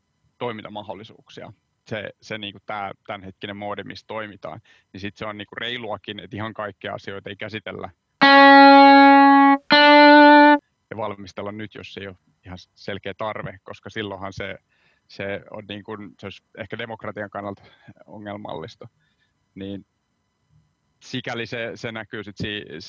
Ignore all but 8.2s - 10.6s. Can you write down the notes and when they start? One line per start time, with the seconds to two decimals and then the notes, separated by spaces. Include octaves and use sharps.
8.23 C#4
9.72 D4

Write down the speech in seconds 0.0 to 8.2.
toimintamahdollisuuksia. Se, se niin kuin tämä tämänhetkinen moodi, missä toimitaan, niin sitten se on niin kuin reiluakin, että ihan kaikkia asioita ei käsitellä